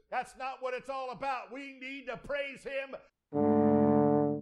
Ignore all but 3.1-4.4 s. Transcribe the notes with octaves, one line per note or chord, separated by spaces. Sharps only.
D2 G#2 D3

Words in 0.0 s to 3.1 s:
That's not what it's all about. We need to praise him,